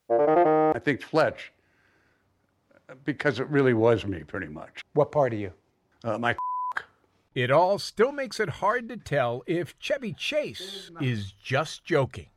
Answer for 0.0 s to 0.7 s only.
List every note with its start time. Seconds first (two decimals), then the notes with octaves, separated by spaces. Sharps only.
0.10 A#2
0.19 D3
0.27 D#3
0.36 F3
0.45 D#3